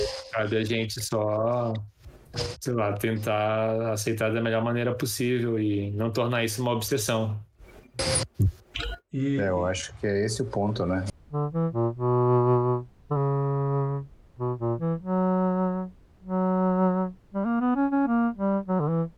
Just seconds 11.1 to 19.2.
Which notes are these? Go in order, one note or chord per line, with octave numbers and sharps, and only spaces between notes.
D3
E3
A#2
B2
D3
C#3
B2
A#2
E3
F#3
F#3
G3
A#3
B3
C#4
C#4
A#3
G3
F#3
D3
E3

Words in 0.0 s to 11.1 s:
Cabe a gente só, sei lá, tentar aceitar da melhor maneira possível e não tornar isso uma obsessão. E... É, eu acho que é esse o ponto, né?